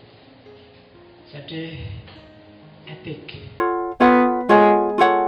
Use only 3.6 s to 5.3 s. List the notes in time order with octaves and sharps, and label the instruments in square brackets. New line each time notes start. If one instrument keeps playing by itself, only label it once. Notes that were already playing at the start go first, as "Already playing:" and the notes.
Already playing: [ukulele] F4 A4 C#5 F#5
[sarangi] B3 [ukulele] F4 A4 C#5 F#5
[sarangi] G#3 [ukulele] F4 A4 C#5 F#5
[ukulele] F4 A4 C#5 F#5